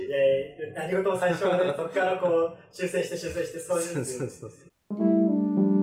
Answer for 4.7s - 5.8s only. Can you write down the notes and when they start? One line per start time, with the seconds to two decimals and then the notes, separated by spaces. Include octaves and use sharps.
4.91 G#3
4.99 G3 A3 E4
5.28 D4
5.57 F3 G3